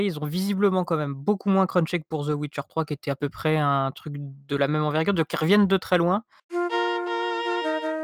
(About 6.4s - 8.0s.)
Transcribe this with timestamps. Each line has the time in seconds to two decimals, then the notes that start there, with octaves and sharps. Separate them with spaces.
6.51 F4
6.70 F4 A#4
7.07 A#4
7.44 F4
7.63 D#4
7.82 D#4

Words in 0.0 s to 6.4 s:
Ils ont visiblement quand même beaucoup moins crunché que pour The Witcher 3, qui était à peu près un truc de la même envergure. Donc, ils reviennent de très loin.